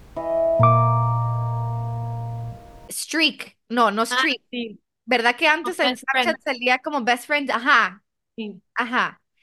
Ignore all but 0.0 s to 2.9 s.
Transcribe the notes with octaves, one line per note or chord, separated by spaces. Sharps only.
E3 D#5
A#2 A#3 D6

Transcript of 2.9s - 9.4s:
Streak. No, no Ah, Streak. sí, ¿Verdad que antes en Snapchat salía como Best Friend? Ajá, sí. ajá.